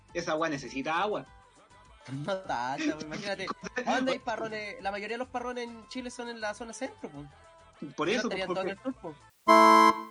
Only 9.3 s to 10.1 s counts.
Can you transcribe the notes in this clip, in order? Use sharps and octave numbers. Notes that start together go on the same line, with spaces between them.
A3 E4 C6